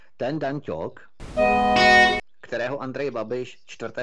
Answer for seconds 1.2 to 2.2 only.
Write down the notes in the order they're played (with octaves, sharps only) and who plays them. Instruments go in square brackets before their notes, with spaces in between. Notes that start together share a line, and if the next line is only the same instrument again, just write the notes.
[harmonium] G#3 B3 [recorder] D#5
[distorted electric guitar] F#4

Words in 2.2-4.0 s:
kterého Andrej Babiš 4.